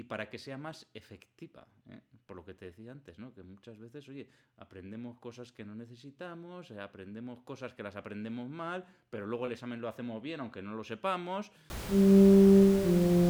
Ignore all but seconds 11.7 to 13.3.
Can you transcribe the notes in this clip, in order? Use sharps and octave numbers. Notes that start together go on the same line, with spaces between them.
G3
F3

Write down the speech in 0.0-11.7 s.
para que sea más efectiva. ¿eh? Por lo que te decía antes, ¿no? Que muchas veces, oye, aprendemos cosas que no necesitamos, eh, aprendemos cosas que las aprendemos mal, pero luego el examen lo hacemos bien, aunque no lo sepamos.